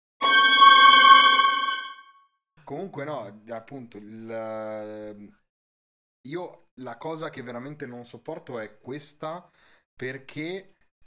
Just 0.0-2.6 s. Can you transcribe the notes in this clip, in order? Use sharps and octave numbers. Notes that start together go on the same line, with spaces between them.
C#6 G6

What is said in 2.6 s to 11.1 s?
Comunque no, appunto, il, io la cosa che veramente non sopporto è questa perché